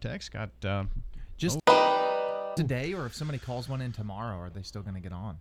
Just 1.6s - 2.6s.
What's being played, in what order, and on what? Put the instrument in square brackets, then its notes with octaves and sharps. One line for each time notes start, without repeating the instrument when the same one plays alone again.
[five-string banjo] G3 D#4 [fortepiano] B4